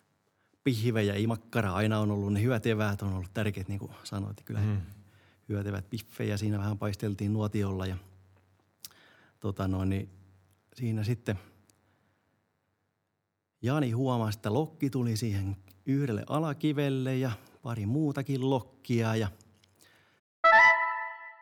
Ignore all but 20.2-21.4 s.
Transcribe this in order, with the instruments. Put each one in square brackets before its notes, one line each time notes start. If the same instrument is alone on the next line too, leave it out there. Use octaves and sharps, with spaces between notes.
[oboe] E5
A5
B5